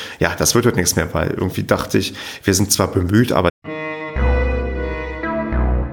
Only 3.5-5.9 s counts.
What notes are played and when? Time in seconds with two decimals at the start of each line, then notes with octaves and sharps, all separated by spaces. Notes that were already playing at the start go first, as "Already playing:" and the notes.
3.65 D#3
4.16 C2 A#2 B4
4.72 D#3 B4
5.23 D2 E4
5.52 B1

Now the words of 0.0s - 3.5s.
Ja, das wird heute nichts mehr, weil irgendwie dachte ich, wir sind zwar bemüht, aber